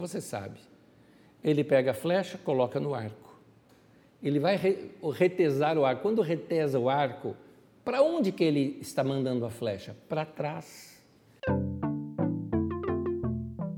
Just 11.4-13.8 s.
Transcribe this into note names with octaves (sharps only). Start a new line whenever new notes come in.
C5
F2 C3 G3 D4 B4
D3 A3 D4
A2 E3 G3 B3 D4
F2 D3 A3 E4
F4
G4
F2 D3 A3 C4 F4
F4
E2 B2 A3
E3 G3